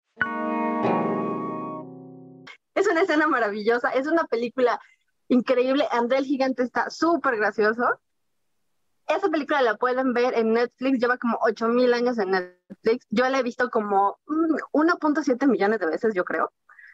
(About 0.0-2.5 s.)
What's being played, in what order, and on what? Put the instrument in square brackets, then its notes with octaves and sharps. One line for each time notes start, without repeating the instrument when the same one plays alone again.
[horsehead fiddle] G#3 A#3 [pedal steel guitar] D#4 F#6 [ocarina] C#6
[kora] C3 E3 F#3